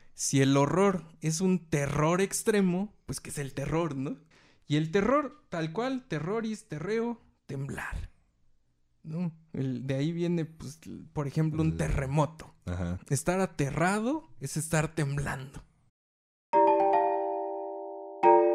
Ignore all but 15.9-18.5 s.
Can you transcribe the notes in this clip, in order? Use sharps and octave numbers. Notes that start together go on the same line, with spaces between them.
E4 G4 D5 A#5
A5
G5
F5 A5
F4 A4 D5 G5 A#5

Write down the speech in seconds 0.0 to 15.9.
si el horror es un terror extremo, pues que es el terror, ¿no? Y el terror, tal cual, terroris, terreo, temblar. ¿No? El- de ahí viene, pues, por ejemplo, un terremoto. Ajá. Estar aterrado es estar temblando.